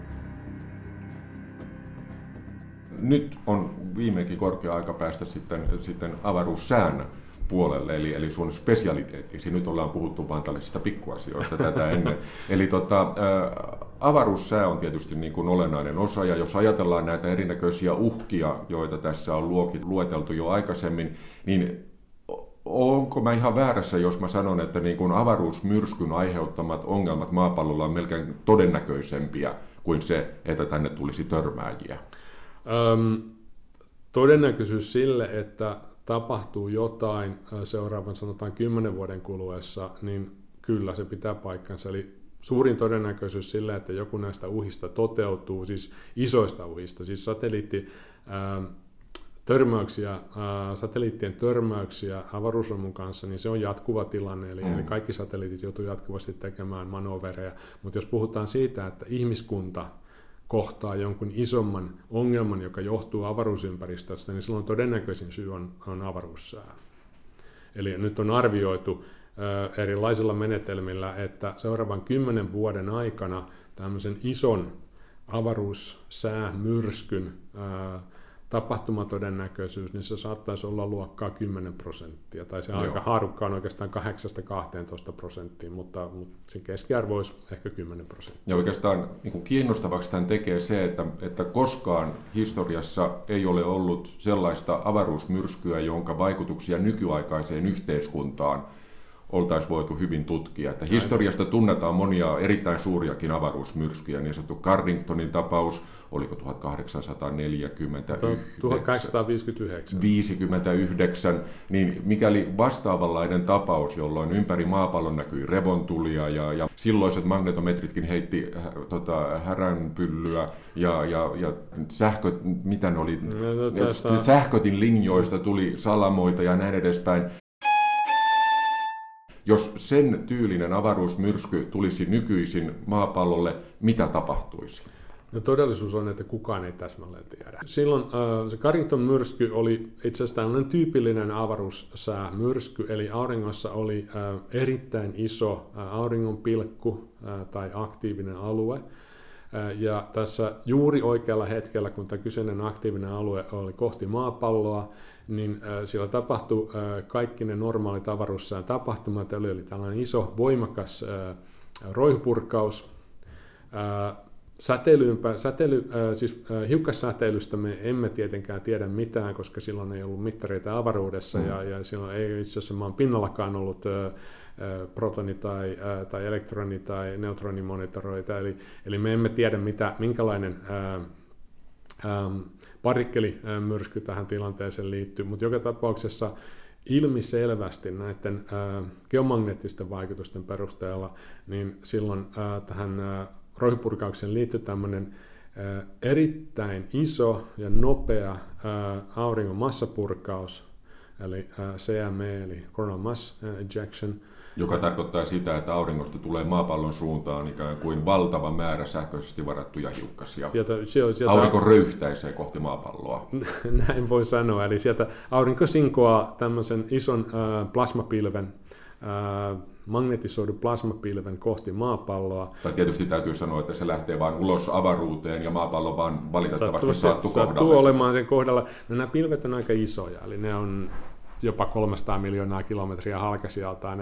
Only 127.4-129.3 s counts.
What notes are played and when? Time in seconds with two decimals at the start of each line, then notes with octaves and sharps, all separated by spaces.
127.61 G#5
128.06 A5